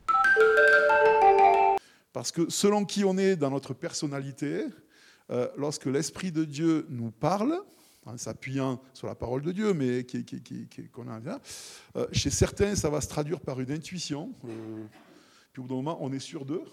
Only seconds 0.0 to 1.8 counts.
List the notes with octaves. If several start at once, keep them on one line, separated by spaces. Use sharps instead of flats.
E6
G5
G6
A4 F6
D5 G6
G6
F6
D5
A5
A4 A5
G4 G5
G5
F5
A5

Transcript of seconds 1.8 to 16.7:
Parce que selon qui on est dans notre personnalité, euh, lorsque l'Esprit de Dieu nous parle, en s'appuyant sur la parole de Dieu, mais qu'on a euh, chez certains, ça va se traduire par une intuition. Euh, puis au bout d'un moment, on est sûr d'eux.